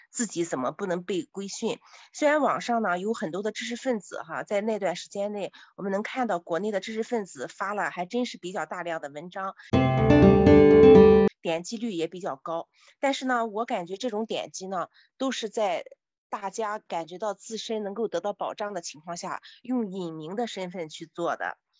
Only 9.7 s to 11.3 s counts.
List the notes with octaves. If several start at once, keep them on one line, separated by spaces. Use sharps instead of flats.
C3 C4
D2
D4
G3
D3 D4
D2
C4
G3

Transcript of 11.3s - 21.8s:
点击率也比较高。但是呢，我感觉这种点击呢，都是在大家感觉到自身能够得到保障的情况下，用隐名的身份去做的。